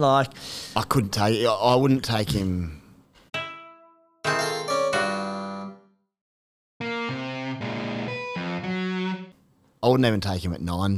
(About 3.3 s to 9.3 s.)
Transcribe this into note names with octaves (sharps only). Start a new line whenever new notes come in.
E4
D#3 G#3 C4 E4 A5
F4 A4 F5
C#4 D5
G2 D4 F4 F#4
A#3
C3
A#2 G#3
B4
F2
F#3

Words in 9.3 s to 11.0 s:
I wouldn't even take him at nine.